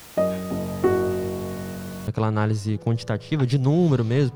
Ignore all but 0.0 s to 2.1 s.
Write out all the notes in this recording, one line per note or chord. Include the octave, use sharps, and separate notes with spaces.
F#2 D#5
F#1
F#1 F#4